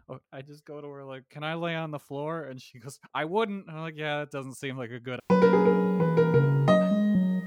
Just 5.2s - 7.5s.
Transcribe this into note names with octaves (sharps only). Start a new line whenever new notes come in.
F#3 B4
A#4
G#4
A#4
E3 B4
A#4
C#3 A#4
F#3 D#5
G#3
F#3